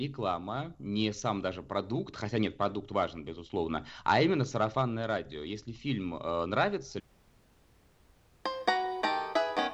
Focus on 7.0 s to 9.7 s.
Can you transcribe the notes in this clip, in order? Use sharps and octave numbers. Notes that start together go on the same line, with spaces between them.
C5
F#4 B4 A#5
D#3 G4 A4 A#5
G#4 B4 E5
D#3 B3 C#4